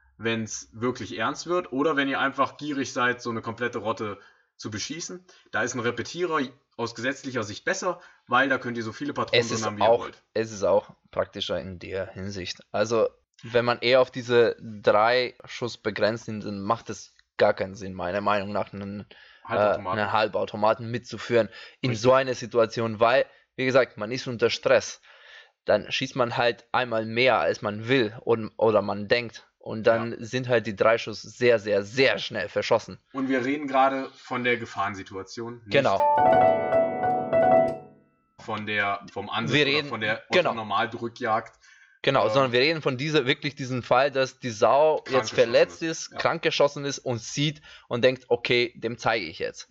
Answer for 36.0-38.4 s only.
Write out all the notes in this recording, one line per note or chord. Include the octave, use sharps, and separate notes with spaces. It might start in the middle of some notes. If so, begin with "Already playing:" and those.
Already playing: D5 A5
F#5
E5
F#5
E5
E5
F#5
E5
F#5
E5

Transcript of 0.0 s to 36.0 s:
wenn es wirklich ernst wird oder wenn ihr einfach gierig seid, so eine komplette Rotte zu beschießen. Da ist ein Repetierer aus gesetzlicher Sicht besser, weil da könnt ihr so viele Patronen Es drin haben, wie ihr auch, wollt. es ist auch praktischer in der Hinsicht. Also, wenn man eher auf diese drei Schuss begrenzt sind, dann macht es gar keinen Sinn, meiner Meinung nach, einen, äh, Halbautomaten. einen Halbautomaten mitzuführen in Richtig. so einer Situation, weil wie gesagt, man ist unter Stress, dann schießt man halt einmal mehr, als man will und, oder man denkt. Und dann Ja. sind halt die drei Schuss sehr, sehr, sehr schnell verschossen. Und wir reden gerade von der Gefahrensituation, nicht Genau.